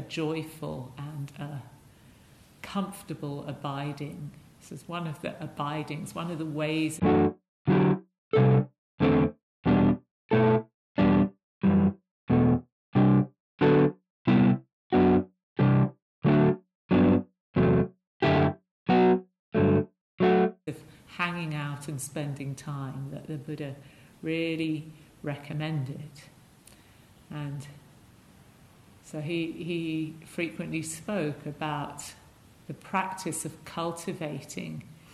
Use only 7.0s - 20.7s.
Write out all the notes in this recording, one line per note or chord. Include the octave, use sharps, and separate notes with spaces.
F#2 E3 A3 D4 F#4
D3 F#3 B3 E4 G4
C3 G3 D4 A4
E2 D3 A3 C4
E2 B2 G3 D4
B2 A3 E4 A4
E2 B2 G3 D4
F#2 E3 G3
E2 B2 A3
C3 G3 D4 G4
D3 F#3 B3 F#4 A4
C3 G3 B3 E4
F#2 F#3 B3 D4 F#4
C3 E3 G3 D4 G4
D3 F#3 A3 D4 F#4
G2 F#3 B3 D4
E2 C3 F#3 A3
F#2 D3 A3 E4 G4
F#3 B3 F#4
G2 D3 F#3 A3
F#3 A3 D4 F#4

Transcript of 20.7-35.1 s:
of hanging out and spending time that the Buddha really recommended. And so he, he frequently spoke about the practice of cultivating